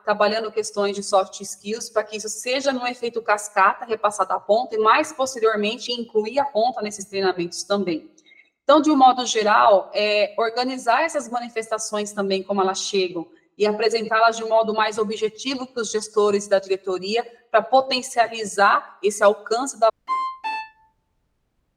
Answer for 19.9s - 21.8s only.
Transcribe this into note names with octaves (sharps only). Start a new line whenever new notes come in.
C6
A5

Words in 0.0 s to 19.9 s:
Trabalhando questões de soft skills para que isso seja no efeito cascata, repassado à ponta, e mais posteriormente incluir a ponta nesses treinamentos também. Então, de um modo geral, é, organizar essas manifestações também, como elas chegam, e apresentá-las de um modo mais objetivo para os gestores da diretoria, para potencializar esse alcance da